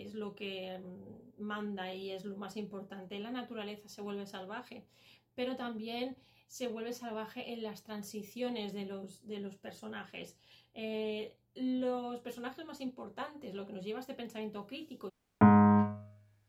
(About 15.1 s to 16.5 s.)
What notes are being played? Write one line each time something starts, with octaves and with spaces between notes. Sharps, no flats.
G#2